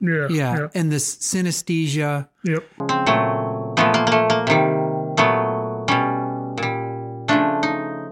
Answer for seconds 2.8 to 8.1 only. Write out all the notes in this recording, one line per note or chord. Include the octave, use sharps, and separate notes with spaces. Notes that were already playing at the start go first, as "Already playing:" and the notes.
Already playing: C#3 F3 G#3
C4
A#2 F#3 A3
A#2 F3 A3 B3
A#3
A3 A#3
A#3
C3 D#3 G3
A#2 F#3 A3 B3
B2 G3 C#4
A#2 G3
C#3 F3 A3 D4
D#4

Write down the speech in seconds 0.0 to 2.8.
Yeah, yeah, yeah. and this synesthesia. Yep.